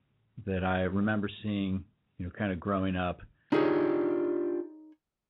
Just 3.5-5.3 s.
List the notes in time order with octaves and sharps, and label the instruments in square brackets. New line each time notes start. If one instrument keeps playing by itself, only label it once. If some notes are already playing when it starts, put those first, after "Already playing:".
[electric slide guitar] D4 F4 G4 [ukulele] D#4 G#4 C#5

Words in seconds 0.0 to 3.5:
that I remember seeing, you know, kind of growing up,